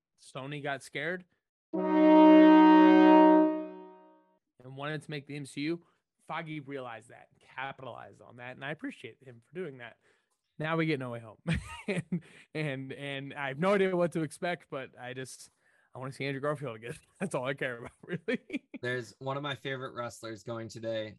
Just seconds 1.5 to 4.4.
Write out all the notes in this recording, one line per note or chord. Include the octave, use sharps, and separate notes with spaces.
F#3 D#4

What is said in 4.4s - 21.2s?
and wanted to make the MCU. Feige realized that, capitalized on that, and I appreciate him for doing that. Now we get No Way Home, and and and I have no idea what to expect, but I just I want to see Andrew Garfield again. That's all I care about, really. There's one of my favorite wrestlers going today.